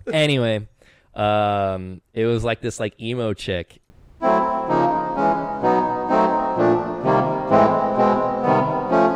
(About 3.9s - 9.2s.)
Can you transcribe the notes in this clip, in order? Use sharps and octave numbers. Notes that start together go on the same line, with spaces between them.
F#3 A3 C4 E4
C#3 F3 A#3 D#4
E3 G#3 C#4
B2 F#3 B3 D#4
F#3 A3 C4 D#4
A#2 F3 A3 D4
C3 D#3 G3 A#3
A2 E3 G#3 C4
B2 G#3 C4
C3 D#3 G3 B3
F3 A3 C#4